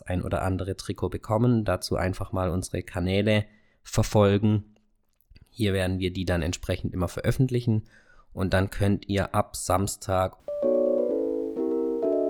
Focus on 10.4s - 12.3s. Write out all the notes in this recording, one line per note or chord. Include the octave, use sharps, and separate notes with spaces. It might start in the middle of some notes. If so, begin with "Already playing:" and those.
D5
B3 D#4 F#4 A4 C#5
D5
C5
B4
C#4 E4 A4
C4 E4 G4 A#4
A#4
D4 F#4 A4 E5
D#5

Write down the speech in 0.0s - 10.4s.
ein oder andere Trikot bekommen. Dazu einfach mal unsere Kanäle verfolgen hier werden wir die dann entsprechend immer veröffentlichen und dann könnt ihr ab Samstag